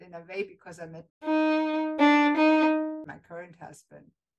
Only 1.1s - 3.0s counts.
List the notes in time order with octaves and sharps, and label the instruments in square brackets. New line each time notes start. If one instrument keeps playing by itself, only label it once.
[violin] D#4
D4
D#4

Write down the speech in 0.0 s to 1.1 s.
in a way because I met